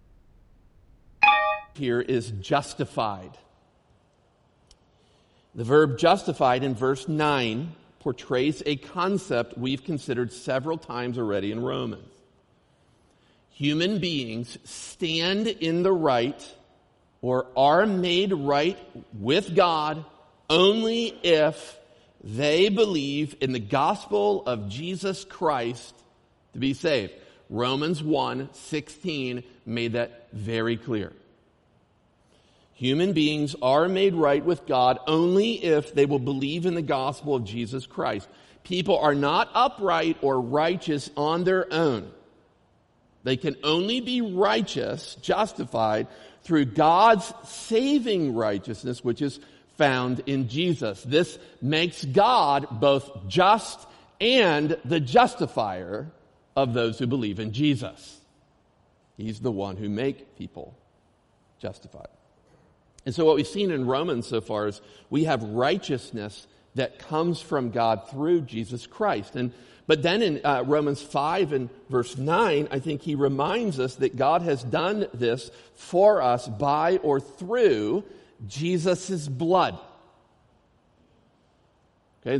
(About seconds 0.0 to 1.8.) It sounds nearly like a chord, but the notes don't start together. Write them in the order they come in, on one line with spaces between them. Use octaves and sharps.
G#5 D6 D#5